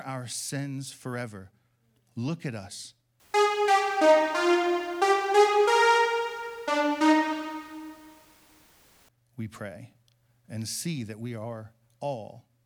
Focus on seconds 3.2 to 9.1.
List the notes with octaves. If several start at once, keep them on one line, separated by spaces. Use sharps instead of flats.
G#4
G4
D#4
F4
G4
G#4
A#4
D4
D#4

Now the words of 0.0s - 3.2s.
our sins forever. Look at us